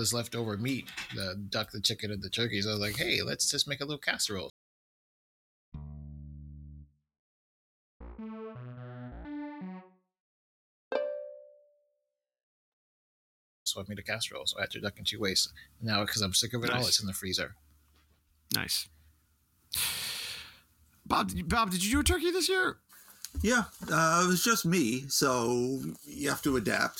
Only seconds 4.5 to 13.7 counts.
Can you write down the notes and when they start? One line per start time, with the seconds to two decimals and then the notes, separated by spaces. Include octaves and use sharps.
5.74 D2
8.00 A#1
8.18 A3
8.55 B2
8.77 B2
9.12 A#1
9.25 D4
9.61 F#3
10.92 C5 D5